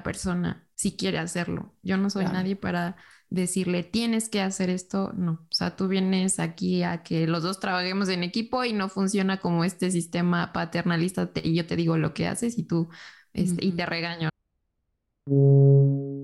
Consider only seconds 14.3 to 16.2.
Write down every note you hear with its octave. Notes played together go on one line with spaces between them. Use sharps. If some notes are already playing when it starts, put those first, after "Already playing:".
C#3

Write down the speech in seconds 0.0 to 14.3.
persona si quiere hacerlo. Yo no soy nadie para decirle tienes que hacer esto, no. O sea, tú vienes aquí a que los dos trabajemos en equipo y no funciona como este sistema paternalista y yo te digo lo que haces y tú este, y te regaño,